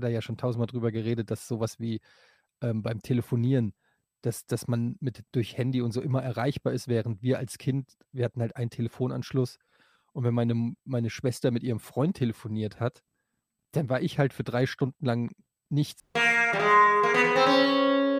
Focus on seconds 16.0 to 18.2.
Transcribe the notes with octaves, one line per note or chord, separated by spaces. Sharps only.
A#3
G3
G#3
A#3
B3
B3
C4
C#4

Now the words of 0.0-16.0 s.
da ja schon tausendmal drüber geredet, dass sowas wie ähm, beim Telefonieren, dass, dass man mit durch Handy und so immer erreichbar ist, während wir als Kind, wir hatten halt einen Telefonanschluss und wenn meine, meine Schwester mit ihrem Freund telefoniert hat, dann war ich halt für drei Stunden lang nicht